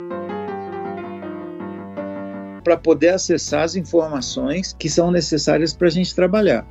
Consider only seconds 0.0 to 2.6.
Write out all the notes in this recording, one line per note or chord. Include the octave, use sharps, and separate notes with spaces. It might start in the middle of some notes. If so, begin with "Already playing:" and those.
Already playing: F3
G2 C5
G2 G#4
G2 G4
F3
G4
G2
F4
G2
F3 D#4
F3
G2
G2
G2 D4
G2
G2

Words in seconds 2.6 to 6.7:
para poder acessar as informações que são necessárias para a gente trabalhar.